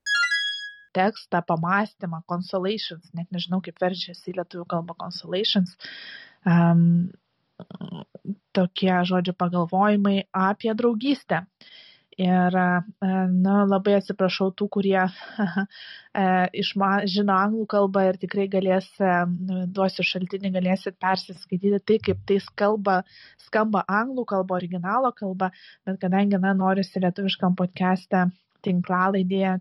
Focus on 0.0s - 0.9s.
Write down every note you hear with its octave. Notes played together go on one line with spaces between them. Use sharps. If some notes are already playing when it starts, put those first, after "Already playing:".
G#6
F6
B6
G#6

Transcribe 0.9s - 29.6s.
tekstą, pamastymą, consolations, net nežinau, kaip verčiasi į lietuvių kalbą consolations. Um, tokie, žodžiu, pagalvojimai apie draugystę. Ir, e, na, labai atsiprašau tų, kurie e, išma, žino anglų kalbą ir tikrai galės, e, duosiu šaltinį, galėsit persiskaityti tai, kaip tai kalba, skamba anglų kalba, originalo kalba, bet kadangi, na, norisi lietuviškam podcast'e tinklalaidėje